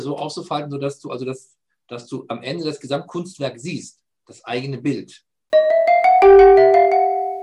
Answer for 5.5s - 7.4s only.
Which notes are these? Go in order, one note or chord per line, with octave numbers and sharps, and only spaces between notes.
D#5
E5
F5
F#5
G4 G5
F#5
E5
F5
F#5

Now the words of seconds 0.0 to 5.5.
so auszufalten, sodass du also das, dass du am Ende das Gesamtkunstwerk siehst, das eigene Bild.